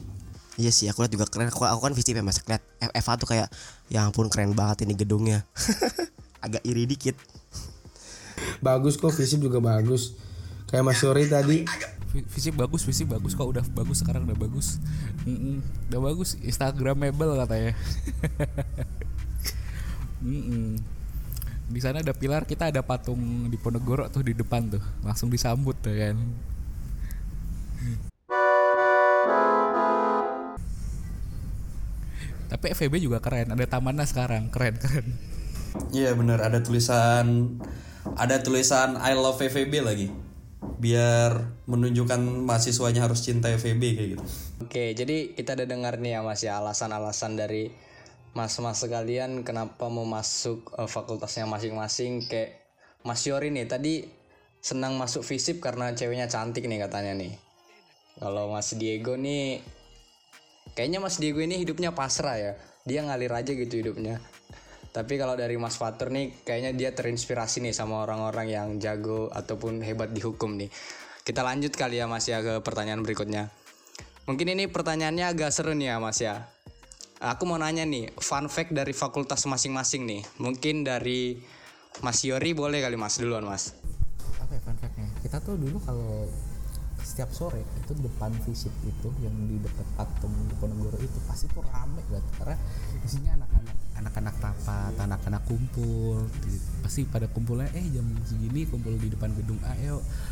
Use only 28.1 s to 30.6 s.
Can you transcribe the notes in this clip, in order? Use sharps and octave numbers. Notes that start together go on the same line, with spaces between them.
F#4 B4 D5 F#5
F#4 B4 D5 F#5
A3 C4 F4 G#4 B4
A3 C4 F4 G#4 B4